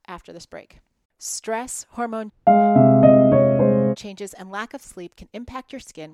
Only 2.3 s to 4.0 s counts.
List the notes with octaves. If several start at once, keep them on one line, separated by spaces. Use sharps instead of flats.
G#3 F5
C3 E5
C3 D#5
C3 C#5
G#3 C5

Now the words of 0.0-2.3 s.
after this break. Stress, hormone